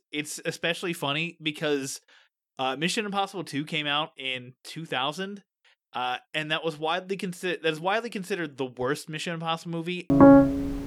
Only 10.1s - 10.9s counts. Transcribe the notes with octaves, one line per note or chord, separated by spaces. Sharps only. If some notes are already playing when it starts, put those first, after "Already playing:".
Already playing: C#3 E3
C#4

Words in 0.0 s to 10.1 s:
It's especially funny because uh Mission Impossible 2 came out in 2000 uh and that was widely considered that is widely considered the worst Mission Impossible movie